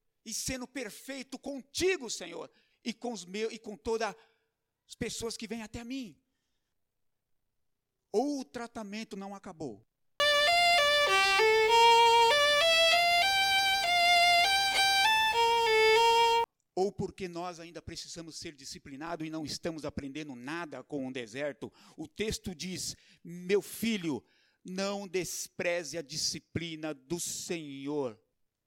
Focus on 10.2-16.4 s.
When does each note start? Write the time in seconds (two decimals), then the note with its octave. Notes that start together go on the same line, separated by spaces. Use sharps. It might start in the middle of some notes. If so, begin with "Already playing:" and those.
Already playing: D5
10.47 F5
10.78 D5
11.09 G4
11.39 A4
11.70 A#4
12.31 D5
12.61 E5
12.92 F5
13.22 G5
13.83 F5
14.44 G5
14.74 G5
15.05 A5
15.35 A#4
15.66 A4
15.96 A#4